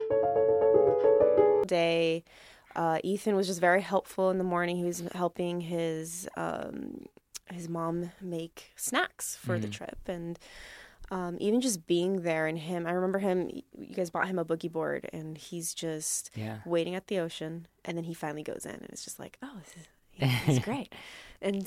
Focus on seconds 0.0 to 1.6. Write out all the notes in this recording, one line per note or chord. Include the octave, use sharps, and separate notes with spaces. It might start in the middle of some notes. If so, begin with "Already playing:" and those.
Already playing: A4
A4 C#5
C#5 F5
A4 C#5
A4
A4 C#5
G#4 B4
G#4 B4
A4 C#5
B4 D5
G#4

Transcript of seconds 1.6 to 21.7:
day. Uh, Ethan was just very helpful in the morning. He was helping his um, his mom make snacks for Mm. the trip, and um, even just being there and him. I remember him. You guys bought him a boogie board, and he's just Yeah. waiting at the ocean, and then he finally goes in, and it's just like, oh, this is, he's great. and